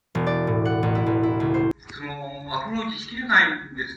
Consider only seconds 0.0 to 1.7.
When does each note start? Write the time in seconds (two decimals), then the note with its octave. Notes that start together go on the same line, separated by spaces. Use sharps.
0.15 E1
0.27 D5
0.47 A2
0.65 F#5
0.83 A1
0.95 E4
1.06 A1
1.23 E4
1.40 C#2
1.54 C5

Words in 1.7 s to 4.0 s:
その、アプローチしきれないんです。